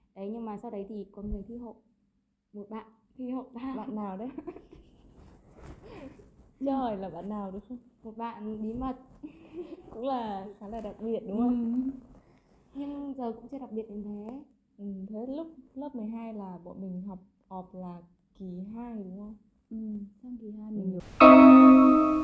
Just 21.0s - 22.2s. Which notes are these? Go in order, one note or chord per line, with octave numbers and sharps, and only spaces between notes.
C4 D#4 E5 C#6 D#6 E6